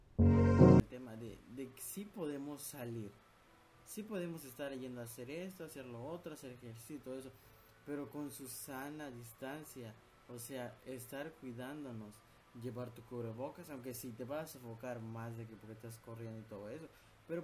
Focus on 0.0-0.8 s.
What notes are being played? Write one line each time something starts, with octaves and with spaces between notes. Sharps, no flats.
F#1 A#4 C5
C3 D#3 F#3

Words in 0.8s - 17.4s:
el tema de, de sí podemos salir, sí podemos estar yendo a hacer esto, hacer lo otro, hacer ejercicio, todo eso. pero con su sana distancia, o sea, estar cuidándonos, llevar tu cubrebocas, aunque si te vas a sofocar más de que porque estás corriendo y todo eso, pero